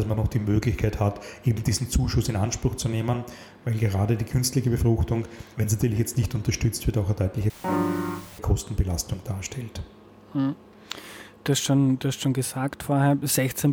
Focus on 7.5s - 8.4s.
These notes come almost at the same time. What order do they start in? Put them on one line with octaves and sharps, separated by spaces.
F#3 G2 F3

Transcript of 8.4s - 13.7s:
Kostenbelastung darstellt. Hm. Du hast, schon, du hast schon gesagt vorher, 16